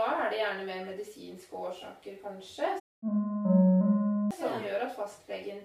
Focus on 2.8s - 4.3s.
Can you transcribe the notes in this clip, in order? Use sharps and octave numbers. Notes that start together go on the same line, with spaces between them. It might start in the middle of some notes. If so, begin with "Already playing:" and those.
A3
G#3
F#3
G#3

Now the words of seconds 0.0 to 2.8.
da er det gjerne mer medisinske årsaker, kanskje,